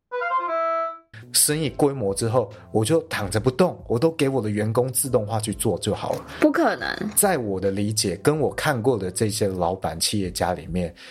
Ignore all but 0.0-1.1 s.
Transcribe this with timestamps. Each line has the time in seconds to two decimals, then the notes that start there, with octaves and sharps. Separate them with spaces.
0.12 B4
0.21 F5
0.30 C5
0.39 F4
0.48 E4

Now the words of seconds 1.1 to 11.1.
生意规模之后，我就躺着不动，我都给我的员工自动化去做就好了。不可能，在我的理解跟我看过的这些老板企业家里面，